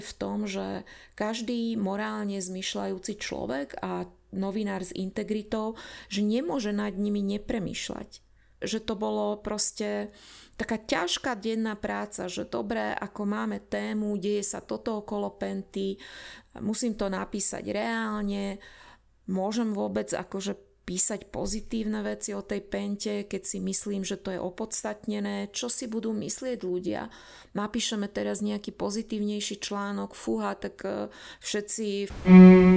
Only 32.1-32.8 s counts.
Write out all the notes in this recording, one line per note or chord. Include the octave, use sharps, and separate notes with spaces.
F#3